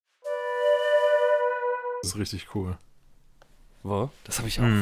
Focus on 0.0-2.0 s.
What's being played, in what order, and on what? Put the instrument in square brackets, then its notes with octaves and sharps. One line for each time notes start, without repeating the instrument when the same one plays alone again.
[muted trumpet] B4 [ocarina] D5